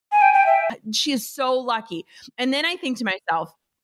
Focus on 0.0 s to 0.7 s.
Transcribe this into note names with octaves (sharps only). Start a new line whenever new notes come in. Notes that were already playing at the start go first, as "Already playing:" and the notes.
G#5
G5
G5
E5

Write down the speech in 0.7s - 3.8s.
She is so lucky. And then I think to myself,